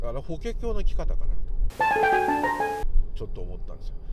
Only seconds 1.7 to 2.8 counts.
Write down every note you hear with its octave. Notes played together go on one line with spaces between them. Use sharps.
C5 A5
A4 G#5
G5
F#4 G#5
D4 A5
C5 A#5
A4 G#5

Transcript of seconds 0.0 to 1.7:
あれ法華経の生き方かなと